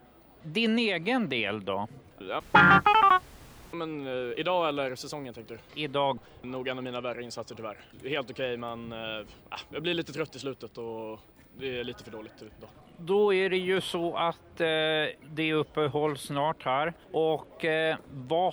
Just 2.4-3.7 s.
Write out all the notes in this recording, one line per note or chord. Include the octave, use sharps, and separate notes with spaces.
F#2 D3 F3 G#4
G4
G#4
A4
G4
F#4